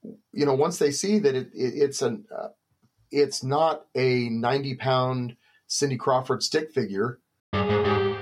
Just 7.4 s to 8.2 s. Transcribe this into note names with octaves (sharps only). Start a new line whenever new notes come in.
G2 G#4
G#2
G#2 G4